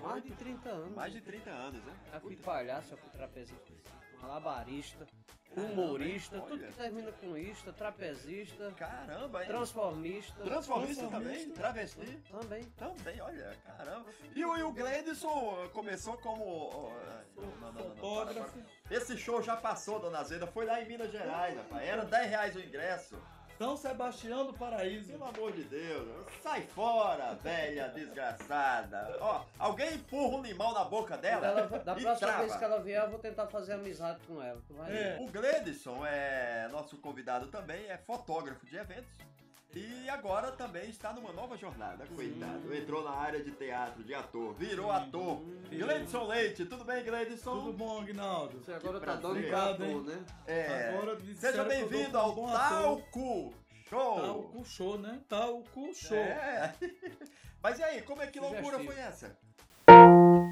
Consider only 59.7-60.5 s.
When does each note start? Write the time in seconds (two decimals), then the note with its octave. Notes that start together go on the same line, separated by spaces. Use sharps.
59.88 F3 A#4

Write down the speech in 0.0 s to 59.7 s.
Mais de 30 anos. Mais de 30 anos, né? Já fui palhaço, já fui trapezista, malabarista, humorista, Caramba, tudo que termina com ista, trapezista. Caramba, hein? Transformista. Transformista, também? Travesti? Também. Também, olha, caramba. E o, e o Gledson começou como... Fotógrafo. Esse show já passou, dona Zeda, foi lá em Minas Gerais, rapaz. Era 10 reais o ingresso. São Sebastião do Paraíso. Pelo amor de Deus, sai fora, velha desgraçada. Ó, alguém empurra um limão na boca dela Ela- da e próxima trava. vez que ela vier, eu vou tentar fazer amizade com ela. É. O Gledson é nosso convidado também, é fotógrafo de eventos. E agora também está numa nova jornada, coitado. Entrou na área de teatro, de ator, virou ator. Gledson Leite, tudo bem, Gledson? Tudo bom, Aguinaldo? Você agora Que tá dando gato, né? É. Agora Seja bem-vindo um ao bom ator. Talco Show. Talco Show, né? Talco Show. É. Mas e aí, como é que loucura foi essa?